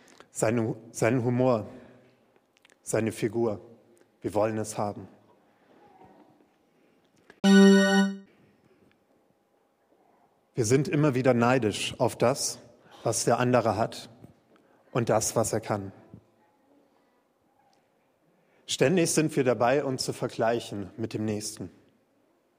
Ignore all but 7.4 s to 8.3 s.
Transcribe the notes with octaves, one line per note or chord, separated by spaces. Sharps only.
G3 F#6 A#6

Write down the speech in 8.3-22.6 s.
Wir sind immer wieder neidisch auf das, was der andere hat und das, was er kann. Ständig sind wir dabei, uns zu vergleichen mit dem Nächsten.